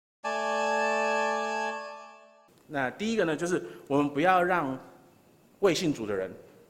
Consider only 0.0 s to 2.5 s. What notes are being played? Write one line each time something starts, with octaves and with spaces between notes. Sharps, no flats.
A3 D5 G#5 A5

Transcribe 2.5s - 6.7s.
那第一个呢，就是我们不要让未信主的人